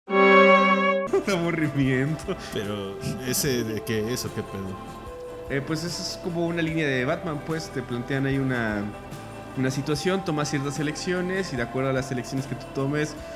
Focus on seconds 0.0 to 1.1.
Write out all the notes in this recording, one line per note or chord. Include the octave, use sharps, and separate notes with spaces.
G3 C4 C#5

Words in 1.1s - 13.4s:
de aburrimiento. Pero ese de qué es o qué pedo. Eh, pues eso es como una línea de Batman, pues te plantean ahí una, una situación, tomas ciertas elecciones y de acuerdo a las elecciones que tú tomes,